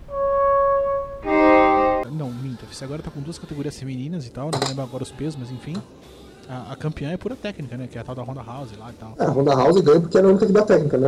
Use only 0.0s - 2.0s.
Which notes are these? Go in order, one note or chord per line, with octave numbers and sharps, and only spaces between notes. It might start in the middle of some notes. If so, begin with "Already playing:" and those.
C#5
D#4 G4 C5